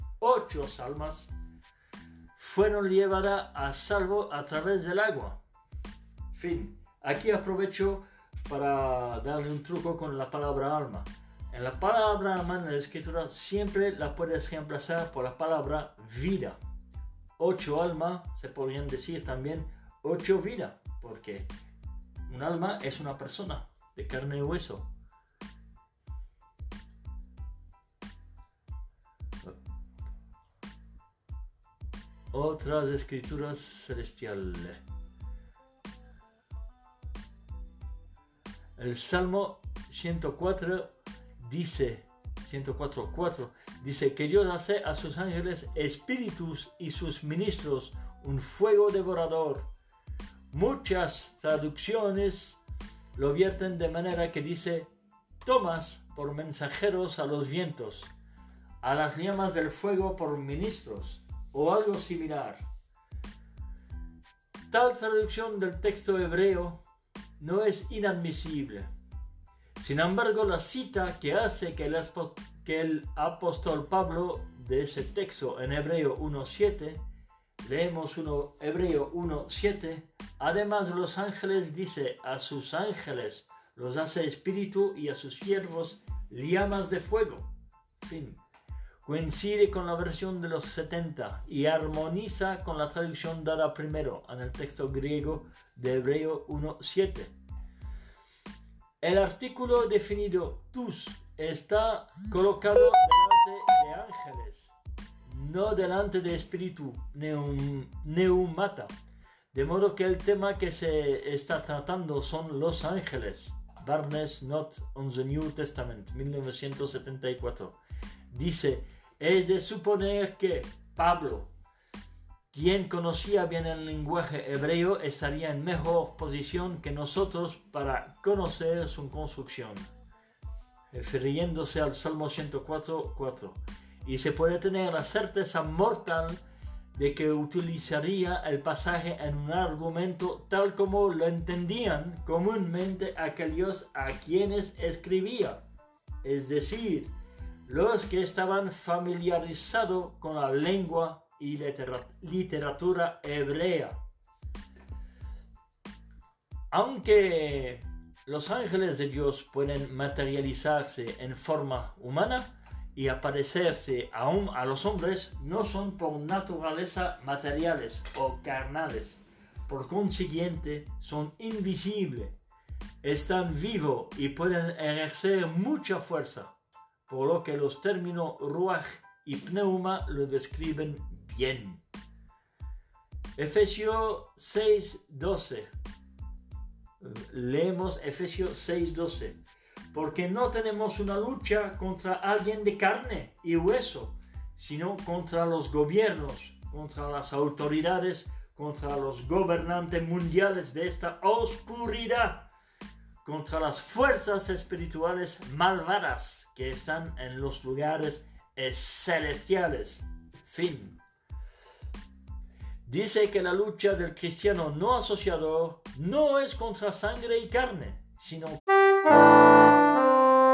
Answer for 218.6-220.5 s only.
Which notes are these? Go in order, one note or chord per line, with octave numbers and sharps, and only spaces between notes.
G4
D#4
A2 E3 D4
C4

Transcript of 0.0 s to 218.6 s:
ocho almas, fueron llevadas a salvo a través del agua. Fin. Aquí aprovecho para darle un truco con la palabra alma. En la palabra alma en la escritura siempre la puedes reemplazar por la palabra vida. Ocho alma se podrían decir también ocho vida, porque un alma es una persona de carne y hueso. Otras escrituras celestiales. El Salmo 104 dice, 104.4, dice que Dios hace a sus ángeles espíritus y sus ministros un fuego devorador. Muchas traducciones lo vierten de manera que dice, tomas por mensajeros a los vientos, a las llamas del fuego por ministros, o algo similar. Tal traducción del texto hebreo no es inadmisible. Sin embargo, la cita que hace que el, apóstol Pablo de ese texto en Hebreo 1.7, leemos uno, Hebreo 1.7, además los ángeles dice a sus ángeles los hace espíritu y a sus siervos llamas de fuego. Fin. Coincide con la versión de los 70 y armoniza con la traducción dada primero en el texto griego de Hebreo 1.7. El artículo definido tus está colocado delante de ángeles, no delante de espíritu neumata. De modo que el tema que se está tratando son los ángeles. Barnes Not on the New Testament, 1974. Dice, es de suponer que Pablo, quien conocía bien el lenguaje hebreo, estaría en mejor posición que nosotros para conocer su construcción, refiriéndose al Salmo 104.4. Y se puede tener la certeza mortal de que utilizaría el pasaje en un argumento tal como lo entendían comúnmente aquellos a quienes escribía, es decir, los que estaban familiarizados con la lengua y literatura hebrea. Aunque los ángeles de Dios pueden materializarse en forma humana y aparecerse aún a los hombres, no son por naturaleza materiales o carnales. Por consiguiente, son invisibles, están vivos y pueden ejercer mucha fuerza por lo que los términos ruach y pneuma lo describen bien. Efesios 6:12. Leemos Efesios 6:12. Porque no tenemos una lucha contra alguien de carne y hueso, sino contra los gobiernos, contra las autoridades, contra los gobernantes mundiales de esta oscuridad contra las fuerzas espirituales malvadas que están en los lugares celestiales. Fin. Dice que la lucha del cristiano no asociado no es contra sangre y carne, sino